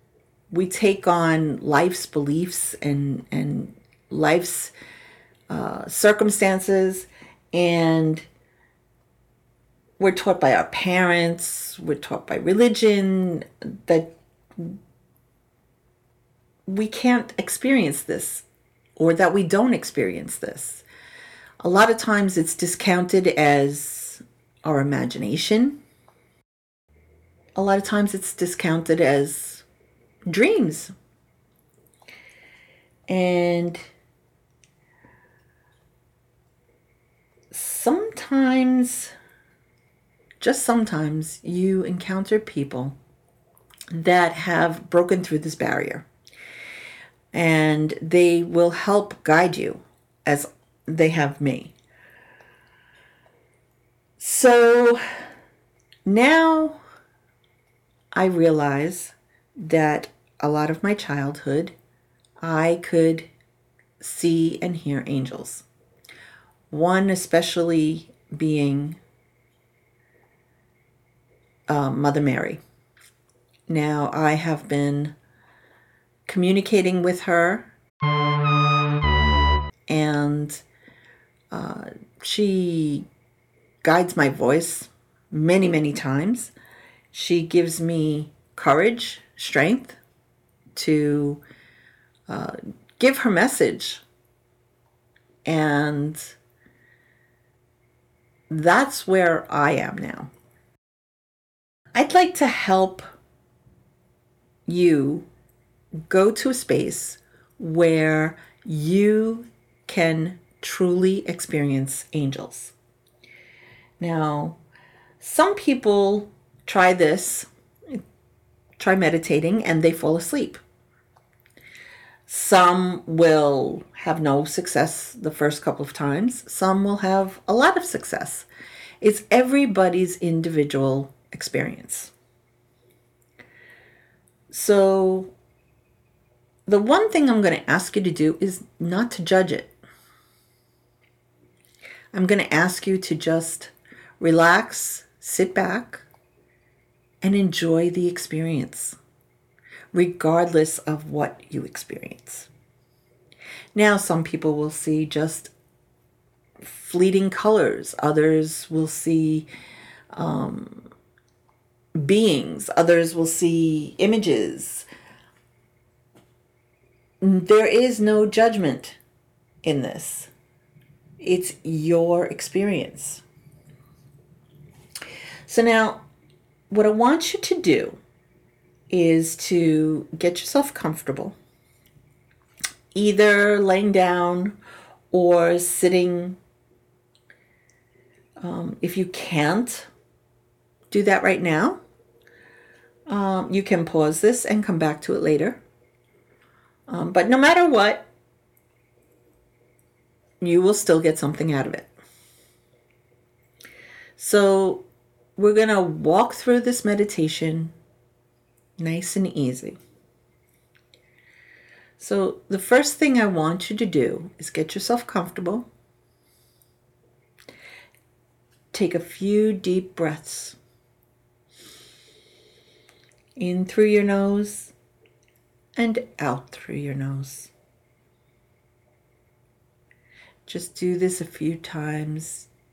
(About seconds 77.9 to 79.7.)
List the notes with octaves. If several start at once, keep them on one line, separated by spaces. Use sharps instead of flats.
D3 C6
D#6
D2 B5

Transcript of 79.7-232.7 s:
and uh, she guides my voice many, many times. She gives me courage, strength to uh, give her message. And that's where I am now. I'd like to help you go to a space where you can truly experience angels. Now, some people try this, try meditating, and they fall asleep. Some will have no success the first couple of times, some will have a lot of success. It's everybody's individual experience. So, the one thing I'm going to ask you to do is not to judge it. I'm going to ask you to just relax, sit back, and enjoy the experience regardless of what you experience. Now, some people will see just fleeting colors, others will see um, beings, others will see images. There is no judgment in this, it's your experience. So, now what I want you to do is to get yourself comfortable, either laying down or sitting. Um, if you can't do that right now, um, you can pause this and come back to it later. Um, but no matter what, you will still get something out of it. So, we're going to walk through this meditation nice and easy. So, the first thing I want you to do is get yourself comfortable. Take a few deep breaths in through your nose and out through your nose. Just do this a few times